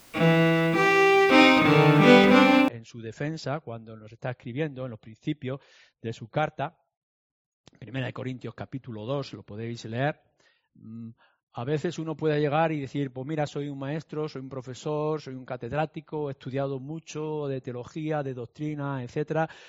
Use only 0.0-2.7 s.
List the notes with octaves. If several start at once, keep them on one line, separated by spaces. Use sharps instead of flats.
E3
G4
C4 D#4
D3 D#3
G3 B3
C4 D4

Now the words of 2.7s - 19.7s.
en su defensa, cuando nos está escribiendo en los principios de su carta, Primera de Corintios capítulo 2, lo podéis leer. Mm, a veces uno puede llegar y decir, pues mira, soy un maestro, soy un profesor, soy un catedrático, he estudiado mucho de teología, de doctrina, etcétera.